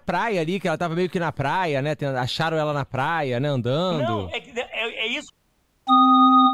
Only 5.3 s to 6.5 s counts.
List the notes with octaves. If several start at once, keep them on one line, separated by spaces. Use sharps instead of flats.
C4 D#6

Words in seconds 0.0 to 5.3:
praia ali, que ela tava meio que na praia, né? Acharam ela na praia, né? Andando. Não, é, é, é isso